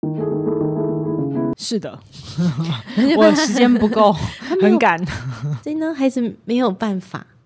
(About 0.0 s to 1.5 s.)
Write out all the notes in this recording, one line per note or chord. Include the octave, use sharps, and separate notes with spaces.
D#3
A3 E4 G#4
D#3
A3 E4 G#4
D#3
A3 E4 G#4
D#3
A3 E4 G#4
C#3
G#3 B3 E4